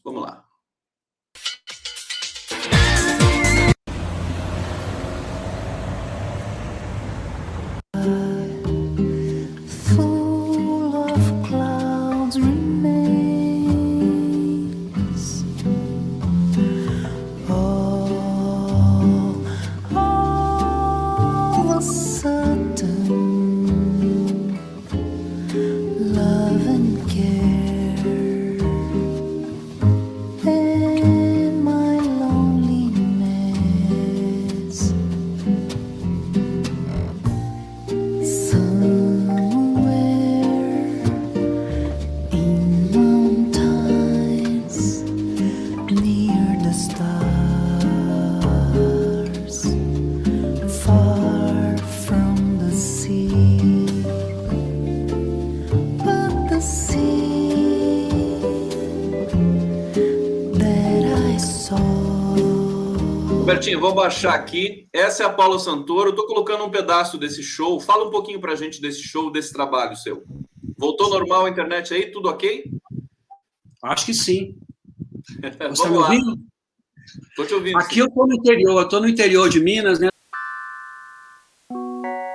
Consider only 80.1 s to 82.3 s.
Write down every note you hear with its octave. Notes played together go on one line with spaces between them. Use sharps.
C6 D6 E6 F#6 G6 A6
B3 F#4
C#5 F#5 A#5 B6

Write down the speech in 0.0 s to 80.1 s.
Vamos lá. Vou baixar aqui. Essa é a Paula Santoro. Estou colocando um pedaço desse show. Fala um pouquinho para a gente desse show, desse trabalho seu. Voltou normal a internet aí? Tudo ok? Acho que sim. Você está me ouvindo? Estou te ouvindo. Aqui sim. eu estou no interior, estou no interior de Minas, né?